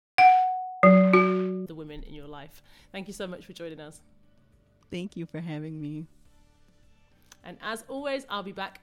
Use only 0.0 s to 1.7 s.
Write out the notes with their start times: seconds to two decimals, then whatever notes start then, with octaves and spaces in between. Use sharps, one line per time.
0.18 F#5
0.83 F#3
1.13 F#4